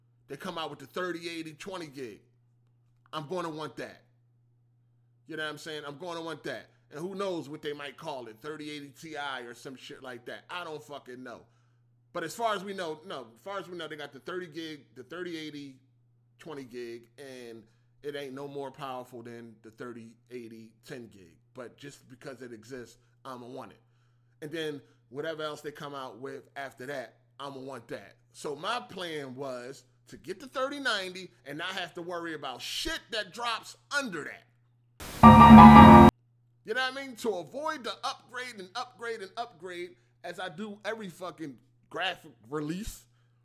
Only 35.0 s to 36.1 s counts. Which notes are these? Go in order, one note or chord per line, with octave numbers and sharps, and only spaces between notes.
D2 A#5 D6
A#5 D6
D2
G#5 B5
F2 A#5 D6